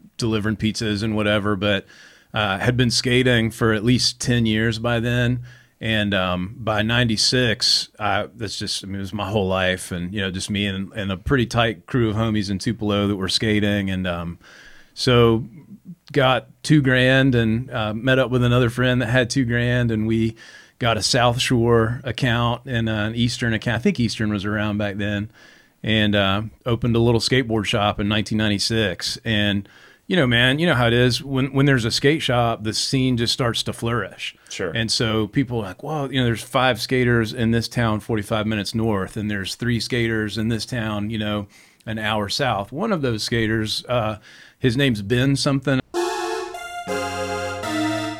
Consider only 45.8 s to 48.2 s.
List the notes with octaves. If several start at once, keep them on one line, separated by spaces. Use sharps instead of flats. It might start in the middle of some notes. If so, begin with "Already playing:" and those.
F4 F#4 A4 G#5 A5
F5
F#2 G#4 C5 F5 F6
A2 D#4 E5 F5 A6 B6